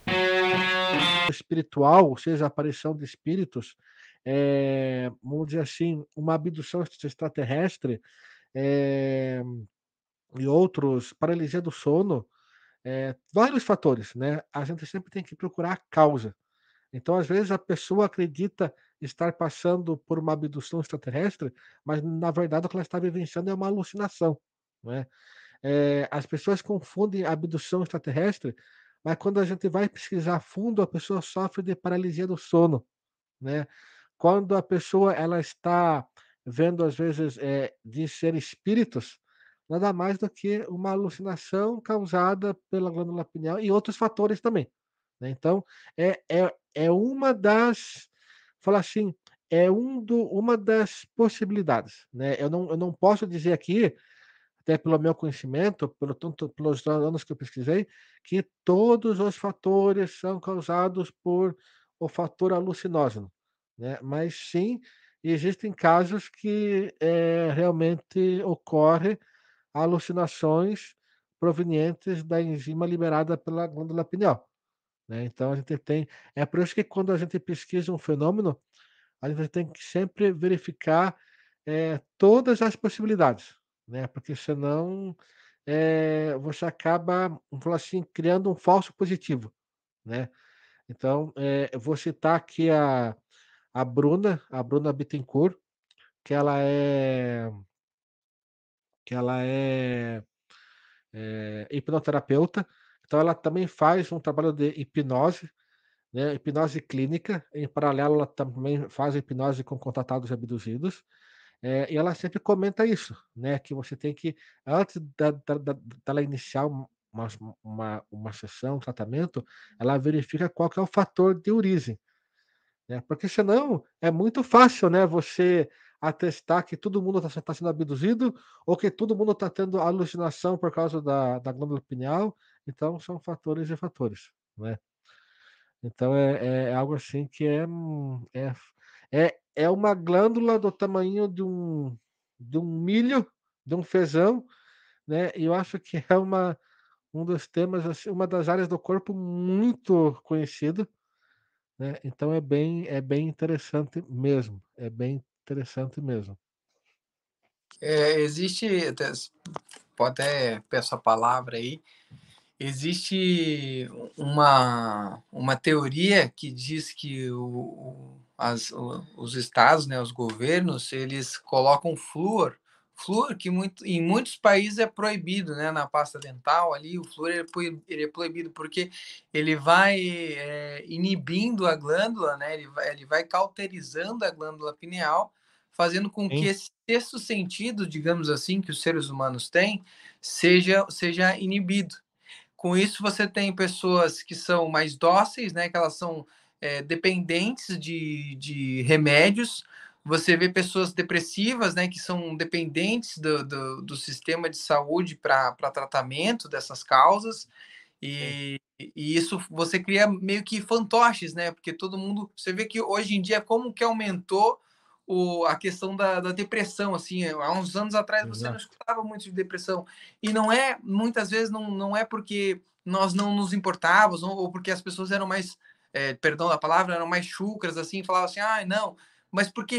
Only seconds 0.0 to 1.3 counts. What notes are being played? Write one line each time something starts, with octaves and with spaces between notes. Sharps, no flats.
F#3
F#3
D3
F3